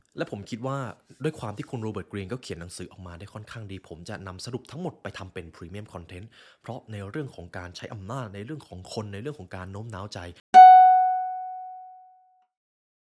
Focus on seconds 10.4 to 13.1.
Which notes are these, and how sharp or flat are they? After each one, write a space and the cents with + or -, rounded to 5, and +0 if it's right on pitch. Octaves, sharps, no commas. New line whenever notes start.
F#5 +5